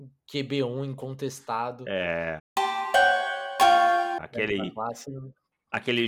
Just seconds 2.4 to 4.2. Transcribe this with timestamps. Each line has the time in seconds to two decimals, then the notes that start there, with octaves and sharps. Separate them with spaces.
2.57 G4 A5 C6
2.94 C#5 F#5 G5
3.60 F4 G5 C#6